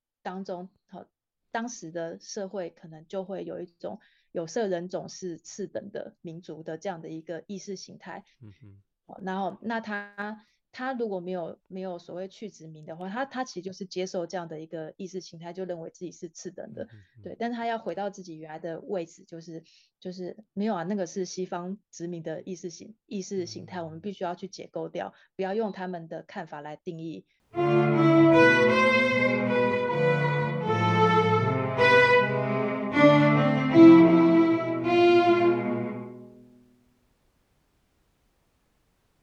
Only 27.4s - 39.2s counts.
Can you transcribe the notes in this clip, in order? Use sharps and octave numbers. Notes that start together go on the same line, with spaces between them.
D3 A3 F4
E4
B2 A3 B4
C5
B2 G#3
B4
D3 F3 A3 B4
A2 F3 G#3 A4
C3 G#3
B4
C3 G#3
D3 A3 D4
C4
C3 F3 A3 E4
E4
B2 G#3
F4
B2 G#3